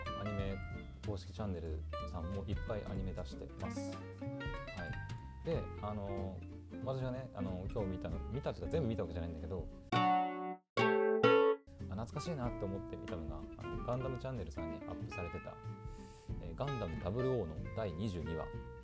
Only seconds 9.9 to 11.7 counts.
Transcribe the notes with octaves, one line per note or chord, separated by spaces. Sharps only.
F#3 D4 F#4
A3 G4 C#5
C#4 A4 B4